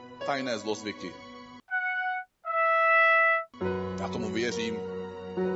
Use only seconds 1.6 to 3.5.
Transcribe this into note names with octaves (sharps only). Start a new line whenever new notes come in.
F#5
E5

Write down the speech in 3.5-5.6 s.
Já tomu věřím.